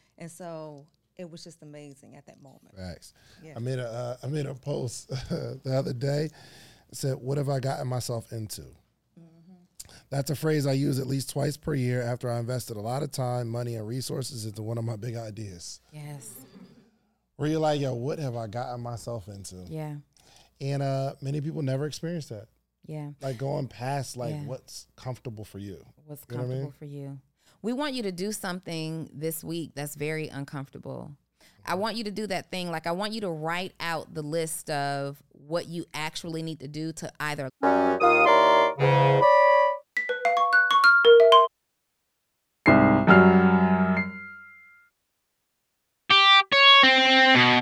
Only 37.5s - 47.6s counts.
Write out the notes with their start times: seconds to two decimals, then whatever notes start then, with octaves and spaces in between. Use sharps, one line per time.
37.63 F#2 G3 C#4
38.01 D#2 F4 D#6
38.26 D#2 E4 A#4 C#5 D5 C6
38.79 E2 G#2 C#3
39.21 C#5 D5 B5
39.97 B6
40.09 B4
40.25 F5
40.37 C#6
40.53 F#6
40.71 C#6
40.84 F6
41.05 A#4
41.20 E5
41.32 C6
42.66 C2 G#2 C7
43.07 F#2 F#3 G3 F6 C7
43.97 C7
46.11 G4
46.52 C#5
46.83 C4
47.35 B2